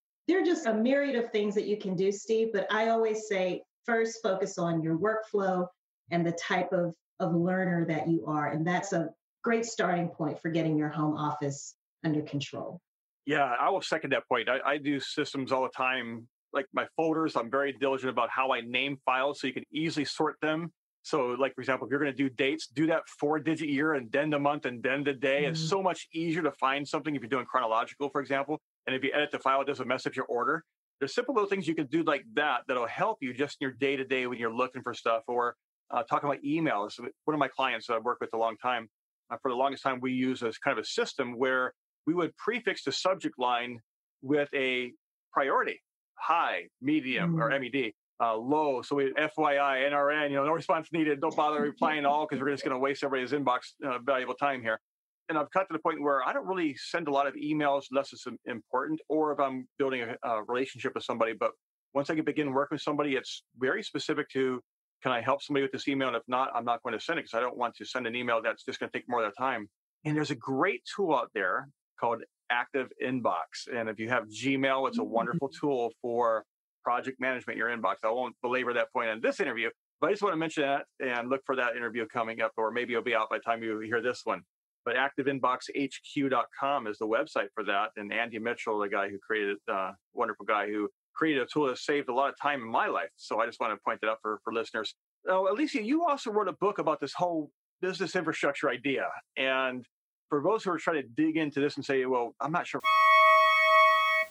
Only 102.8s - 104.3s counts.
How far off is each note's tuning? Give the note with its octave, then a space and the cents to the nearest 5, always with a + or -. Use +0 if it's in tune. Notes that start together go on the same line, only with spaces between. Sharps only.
D#5 +40 C#6 +0